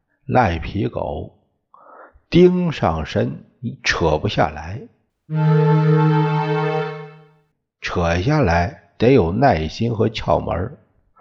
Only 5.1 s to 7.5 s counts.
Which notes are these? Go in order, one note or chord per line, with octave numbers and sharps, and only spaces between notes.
D#3 A4